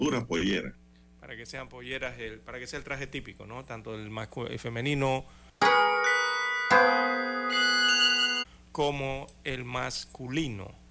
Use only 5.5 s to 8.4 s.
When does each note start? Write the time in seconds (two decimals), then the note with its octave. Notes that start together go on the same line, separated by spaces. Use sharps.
5.61 G#4 A#4 B4 B5 C#6 D#6
6.04 F#6 B6
6.71 A#3 B3 G#4 C5 C7
7.53 F#6 C7
7.89 F7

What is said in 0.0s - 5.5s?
Pura pollera. para que sean polleras, el, para que sea el traje típico, ¿no? Tanto el, el femenino